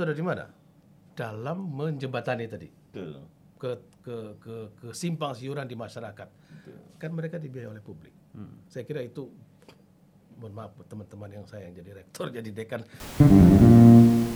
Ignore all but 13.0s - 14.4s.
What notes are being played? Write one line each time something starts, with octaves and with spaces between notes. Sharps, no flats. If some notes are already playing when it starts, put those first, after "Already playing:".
D3
G2
F2
G2
A#2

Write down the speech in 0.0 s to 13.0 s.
ada di mana? Dalam menjembatani tadi Betul. ke ke ke, ke simpang siuran di masyarakat. Kan mereka dibiayai oleh publik. Saya kira itu mohon maaf teman-teman yang saya yang jadi rektor jadi dekan